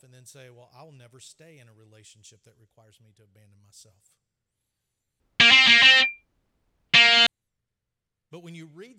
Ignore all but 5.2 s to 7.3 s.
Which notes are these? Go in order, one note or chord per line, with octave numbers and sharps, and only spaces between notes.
A#3
C4
A#3
C4
A#3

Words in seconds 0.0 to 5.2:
and then say, well, I'll never stay in a relationship that requires me to abandon myself.